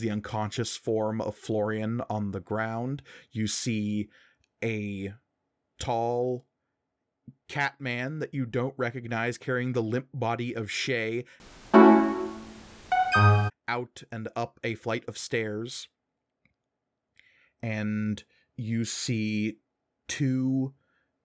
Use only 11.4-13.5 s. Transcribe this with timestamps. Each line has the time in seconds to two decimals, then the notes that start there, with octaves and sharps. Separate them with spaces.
11.74 A3 C#4 E4 F#4
12.92 F#5
13.12 G#2 D#6 G6 D#7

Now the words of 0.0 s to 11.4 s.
the unconscious form of Florian on the ground. You see a tall cat man that you don't recognize carrying the limp body of Shay